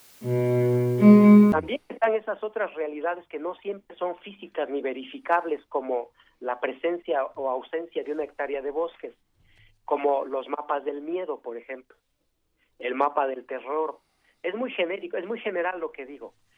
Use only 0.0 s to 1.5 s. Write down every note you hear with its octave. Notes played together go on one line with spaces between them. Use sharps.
B2
G#3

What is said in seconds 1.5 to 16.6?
también están esas otras realidades que no siempre son físicas ni verificables, como la presencia o ausencia de una hectárea de bosques, como los mapas del miedo, por ejemplo, el mapa del terror. Es muy genérico, es muy general lo que digo,